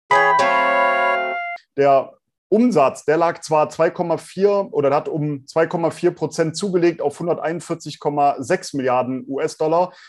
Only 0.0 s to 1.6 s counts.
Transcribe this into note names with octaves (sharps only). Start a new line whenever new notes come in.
E3 G#4 C#5 D5 G5 B5
F#3 A3 C4 C#5 F5